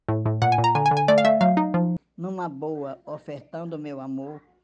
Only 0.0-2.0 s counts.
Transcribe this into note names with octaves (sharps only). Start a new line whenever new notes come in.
A2
A2
A#2 F#5
G#5
A#2
A#5
D3 G#5
G#5
D3
G#5
A3 D5
F5
A3 E5
F#3 F5
D#4
F3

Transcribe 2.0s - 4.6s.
numa boa, ofertando meu amor,